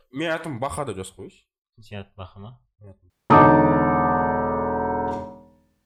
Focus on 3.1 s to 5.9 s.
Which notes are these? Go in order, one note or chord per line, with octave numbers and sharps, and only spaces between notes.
E1 D3 D#4 A5 D6 D#6